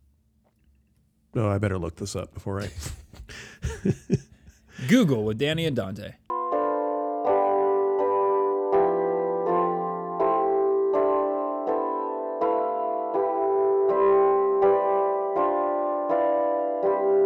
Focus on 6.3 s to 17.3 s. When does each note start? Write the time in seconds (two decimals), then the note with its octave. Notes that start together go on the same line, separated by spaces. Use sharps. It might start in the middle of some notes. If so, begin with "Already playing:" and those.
Already playing: B3 F4
6.52 D4 A4 C5 F5
7.25 B3 D4 G4
7.99 D4 G4 B4
8.72 F3 B3 E4 G4
9.46 F3 C4 F4 A4
10.20 A3 E4 G4 C5
10.93 D4 A4 C5 E5
11.67 B3 E4 A4 C5
12.41 A3 E4 B4 F5
13.14 E4 G4 B4
13.88 G3 C4 G4
14.62 C4 G4 B4 D5
15.35 D4 F4 C5
16.09 E4 B4 D5 F5
16.83 G3 C4 G4